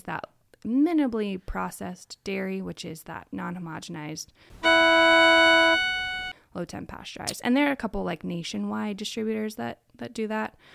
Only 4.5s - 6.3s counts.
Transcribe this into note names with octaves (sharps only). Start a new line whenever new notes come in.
E4 F#5